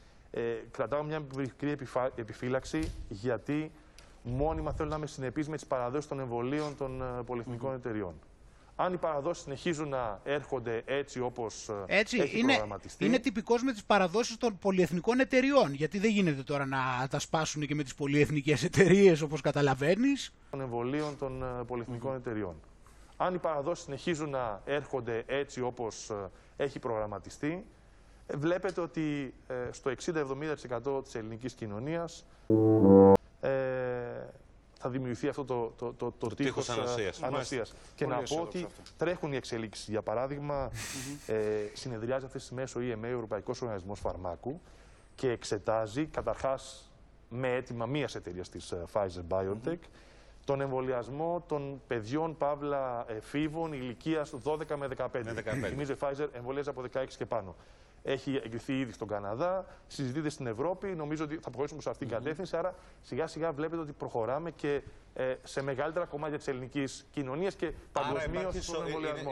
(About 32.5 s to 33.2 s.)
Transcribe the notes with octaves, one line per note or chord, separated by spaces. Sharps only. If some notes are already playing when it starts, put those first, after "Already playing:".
Already playing: A2
G2